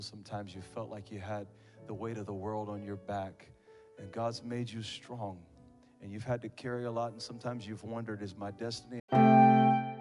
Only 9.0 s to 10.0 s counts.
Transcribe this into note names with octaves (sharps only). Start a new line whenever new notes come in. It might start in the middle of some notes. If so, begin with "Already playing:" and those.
C3 A3 G5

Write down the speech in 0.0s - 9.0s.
sometimes you felt like you had the weight of the world on your back. And God's made you strong. And you've had to carry a lot, and sometimes you've wondered, is my destiny